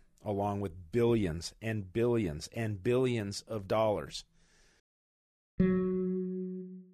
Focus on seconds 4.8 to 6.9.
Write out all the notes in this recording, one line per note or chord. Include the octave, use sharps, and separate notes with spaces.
F#3